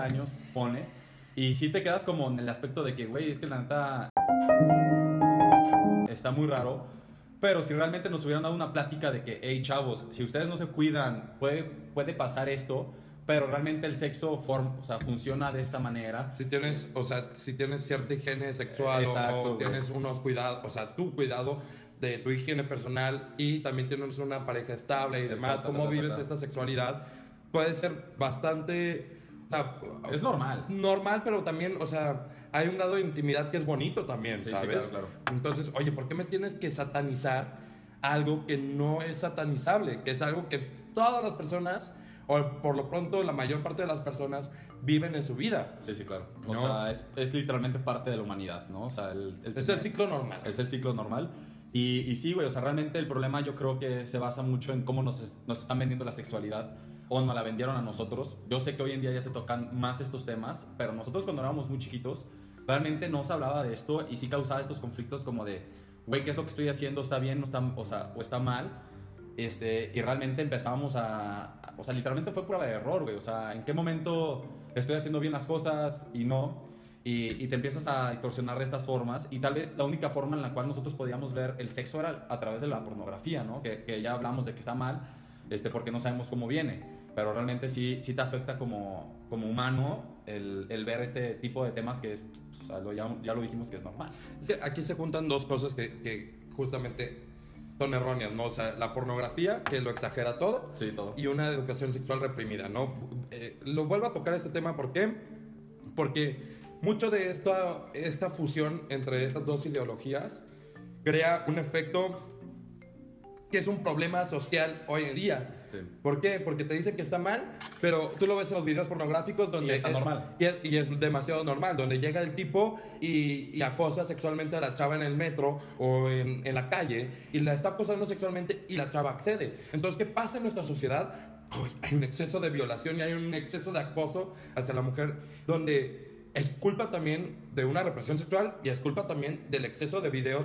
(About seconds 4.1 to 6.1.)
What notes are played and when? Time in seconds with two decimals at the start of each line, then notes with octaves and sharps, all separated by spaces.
4.17 G5
4.28 C4 F5
4.49 D#5
4.60 D#3
4.70 F5
4.91 D#4
5.21 D#4 G#5
5.40 G#5
5.52 D#4 G5
5.73 G5
5.83 G#3